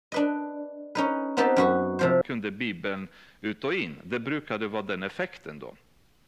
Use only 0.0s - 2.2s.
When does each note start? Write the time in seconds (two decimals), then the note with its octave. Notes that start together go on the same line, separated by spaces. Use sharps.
0.12 D4 B4 D#5
0.95 C#4 D#4 B4
1.37 B3 C4 D#4 G4 B4 A5
1.56 F#2 F#4 B4
1.99 C3 F3 C5